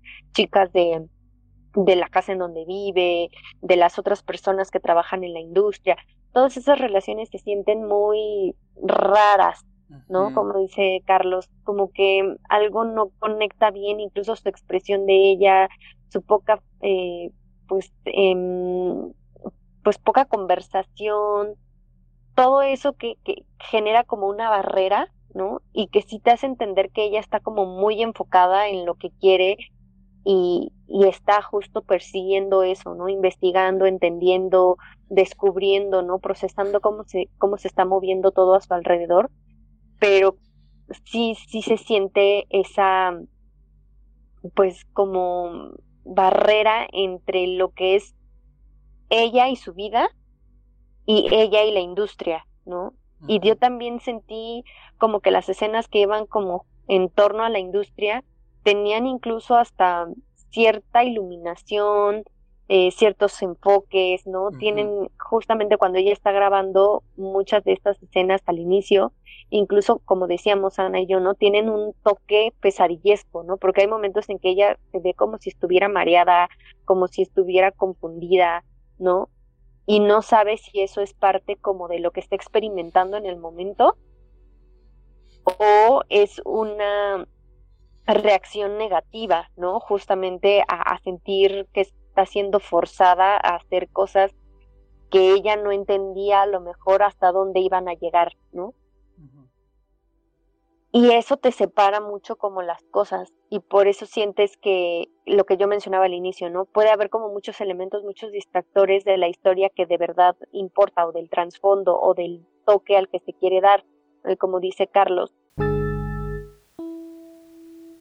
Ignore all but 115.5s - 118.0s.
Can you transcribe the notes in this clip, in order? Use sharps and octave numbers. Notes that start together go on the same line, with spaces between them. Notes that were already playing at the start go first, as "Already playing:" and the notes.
G1 D3 G#3 G#4 E6 A6
E4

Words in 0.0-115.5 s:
chicas de, de la casa en donde vive, de las otras personas que trabajan en la industria, todas esas relaciones se sienten muy raras, ¿no? Como dice Carlos, como que algo no conecta bien, incluso su expresión de ella, su poca, eh, pues, em, pues poca conversación, todo eso que, que genera como una barrera, ¿no? Y que sí te hace entender que ella está como muy enfocada en lo que quiere y, y está justo persiguiendo eso, ¿no? Investigando, entendiendo, descubriendo, ¿no? Procesando cómo se, cómo se está moviendo todo a su alrededor pero sí, sí se siente esa, pues como barrera entre lo que es ella y su vida y ella y la industria, ¿no? Y yo también sentí como que las escenas que iban como en torno a la industria tenían incluso hasta cierta iluminación, eh, ciertos enfoques, ¿no? Tienen justamente cuando ella está grabando muchas de estas escenas al inicio, incluso como decíamos Ana y yo, ¿no? Tienen un toque pesadillesco, ¿no? Porque hay momentos en que ella se ve como si estuviera mareada, como si estuviera confundida, ¿no? Y no sabe si eso es parte como de lo que está experimentando en el momento o es una reacción negativa, ¿no? Justamente a, a sentir que está siendo forzada a hacer cosas que ella no entendía a lo mejor hasta dónde iban a llegar, ¿no? Y eso te separa mucho como las cosas y por eso sientes que lo que yo mencionaba al inicio, ¿no? Puede haber como muchos elementos, muchos distractores de la historia que de verdad importa o del trasfondo o del toque al que se quiere dar, eh, como dice Carlos.